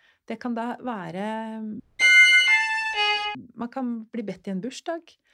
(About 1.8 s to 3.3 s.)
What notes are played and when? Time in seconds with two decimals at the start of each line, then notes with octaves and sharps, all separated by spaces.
1.99 F#6 C7
2.49 A5
2.96 G#4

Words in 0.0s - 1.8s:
Det kan da være